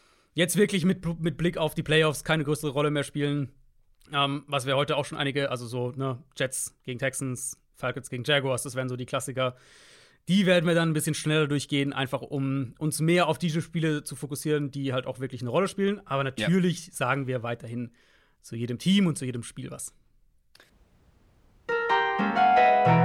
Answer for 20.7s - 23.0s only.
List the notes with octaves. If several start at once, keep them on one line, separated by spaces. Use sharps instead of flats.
A4 A#4
G4 G5 A#5 C6
G#3 A#3 C#4 A4
F#4 F5 F#5 G#5
G#4 B4 D#5 E5 B5
B2 E3 A4 C#5 A#5 D7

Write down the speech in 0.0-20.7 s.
jetzt wirklich mit, mit Blick auf die Playoffs keine größere Rolle mehr spielen. Ähm, was wir heute auch schon einige, also so, ne, Jets gegen Texans, Falcons gegen Jaguars, das wären so die Klassiker. Die werden wir dann ein bisschen schneller durchgehen, einfach um uns mehr auf diese Spiele zu fokussieren, die halt auch wirklich eine Rolle spielen. Aber natürlich sagen wir weiterhin zu jedem Team und zu jedem Spiel was.